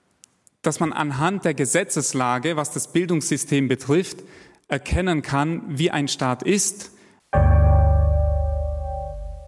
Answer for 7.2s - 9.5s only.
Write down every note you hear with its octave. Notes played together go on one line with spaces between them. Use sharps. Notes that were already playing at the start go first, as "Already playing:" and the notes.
G1 D2 C#5 D5 G5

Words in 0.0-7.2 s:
dass man anhand der Gesetzeslage, was das Bildungssystem betrifft, erkennen kann, wie ein Staat ist,